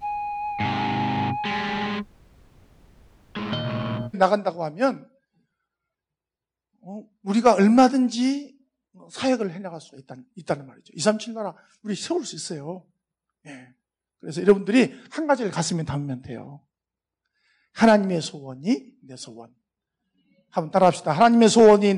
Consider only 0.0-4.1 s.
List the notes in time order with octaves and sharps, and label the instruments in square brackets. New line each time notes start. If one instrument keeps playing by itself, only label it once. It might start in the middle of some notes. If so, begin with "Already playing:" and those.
[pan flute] G#5
[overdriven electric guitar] G#2 C3
G3 G#3
A2 G#3
[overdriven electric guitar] D#2 [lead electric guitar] A#2 D#5
[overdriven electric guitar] C2 A2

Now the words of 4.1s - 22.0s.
나간다고 하면, 어, 우리가 얼마든지 사역을 해나갈 수 있다는, 있다는 말이죠. 237 나라 우리 세울 수 있어요. 예. 그래서 여러분들이 한 가지를 가슴에 담으면 돼요. 하나님의 소원이 내 소원. 한번 따라합시다. 하나님의 소원이